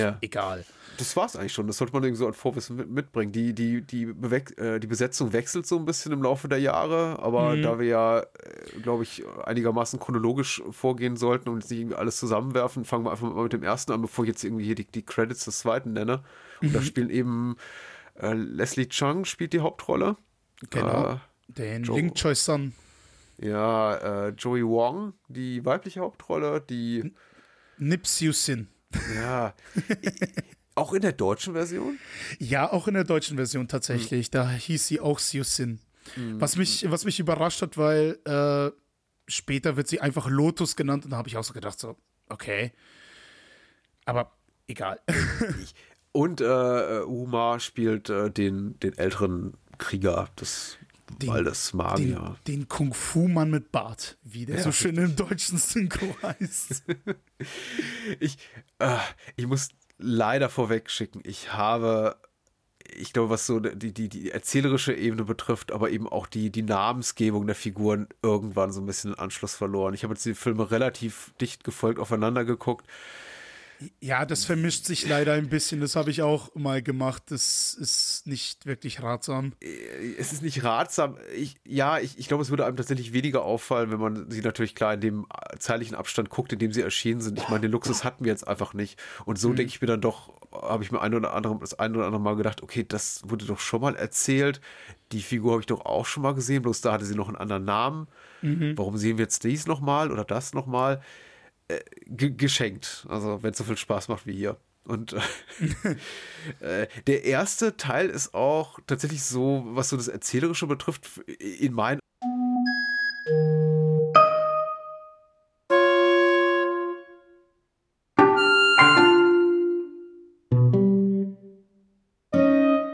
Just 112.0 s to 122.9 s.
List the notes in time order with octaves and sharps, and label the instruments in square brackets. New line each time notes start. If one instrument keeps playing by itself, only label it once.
[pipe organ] B3
G#6
D#3
[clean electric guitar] D#5
[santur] F4 [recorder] C#5
[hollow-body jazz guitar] D4 G4
[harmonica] F6
[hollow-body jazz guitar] D3 C6
D4 F4
[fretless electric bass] B2
G3
[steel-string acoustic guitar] C#4 D#4 C#5 [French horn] D#5